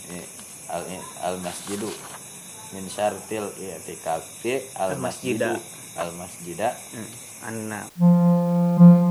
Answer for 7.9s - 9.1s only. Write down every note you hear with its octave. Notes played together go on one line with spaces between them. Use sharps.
F3
F3